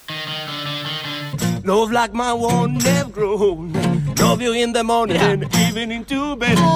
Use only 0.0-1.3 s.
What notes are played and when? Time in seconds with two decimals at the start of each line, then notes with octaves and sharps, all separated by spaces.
0.10 D#3
0.28 D#3
0.48 D3
0.67 D3
0.86 D#3
1.05 D3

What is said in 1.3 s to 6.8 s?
Love like my one never grown. Love you in the morning and evening too, baby.